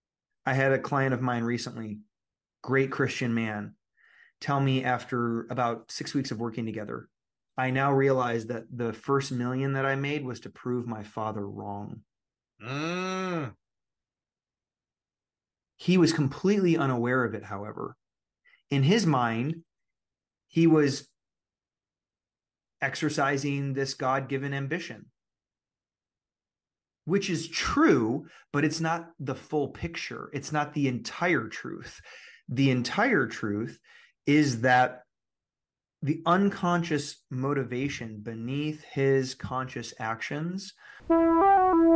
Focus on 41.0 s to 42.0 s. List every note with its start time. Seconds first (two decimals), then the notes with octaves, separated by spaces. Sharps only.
41.10 E4
41.41 G4
41.57 F#4
41.73 E4